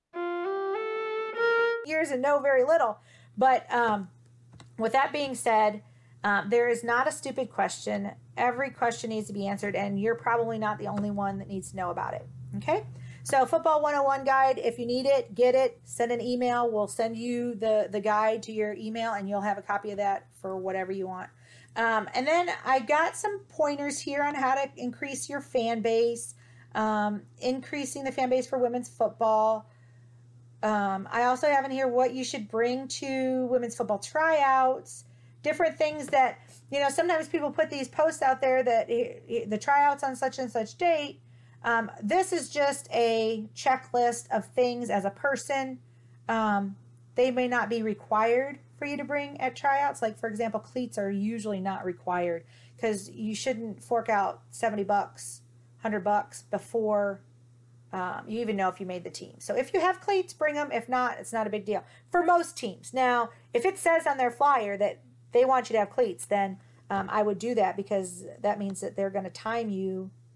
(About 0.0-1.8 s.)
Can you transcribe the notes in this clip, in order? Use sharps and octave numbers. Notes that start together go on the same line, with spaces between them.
F4
G4
A4
A#4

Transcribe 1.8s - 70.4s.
years and know very little. But um, with that being said, um, there is not a stupid question. Every question needs to be answered, and you're probably not the only one that needs to know about it. Okay? So, Football 101 guide, if you need it, get it, send an email. We'll send you the, the guide to your email, and you'll have a copy of that for whatever you want. Um, and then I got some pointers here on how to increase your fan base, um, increasing the fan base for women's football. Um, I also have in here what you should bring to women's football tryouts, different things that, you know, sometimes people put these posts out there that the tryouts on such and such date. Um, this is just a checklist of things as a person. Um, they may not be required for you to bring at tryouts. Like, for example, cleats are usually not required because you shouldn't fork out 70 bucks, 100 bucks before um, you even know if you made the team. So if you have cleats, bring them. If not, it's not a big deal for most teams. Now, if it says on their flyer that they want you to have cleats, then um, I would do that because that means that they're going to time you